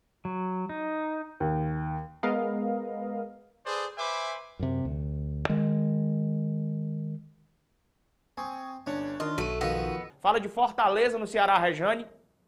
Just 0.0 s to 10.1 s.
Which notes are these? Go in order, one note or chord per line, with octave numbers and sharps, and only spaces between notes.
F#3
D#4
D#2
G#3 B3 A#4 D#5 F5
G#4 A4 B4 C5 D5
B4 C5 E5 G#5 B5 D6
F#2 C3
D2
D#3 G#3
C4 G#5 C#6 D#6
G1 C#4 D4 C#5
D#3 D4 F4 D#5
B1 A3 F#4 D#7
D#3 F3 B3 F#4 D#5 E6 A#6